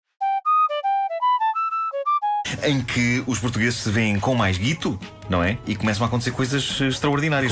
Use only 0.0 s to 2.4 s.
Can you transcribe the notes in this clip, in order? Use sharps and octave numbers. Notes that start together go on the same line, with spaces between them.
G5
D#6
D5
G5
E5
B5
A5
E6
E6
C#5
D6
G#5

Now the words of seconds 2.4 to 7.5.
em que os portugueses se veem com mais guito, não é? E começam a acontecer coisas eh, extraordinárias.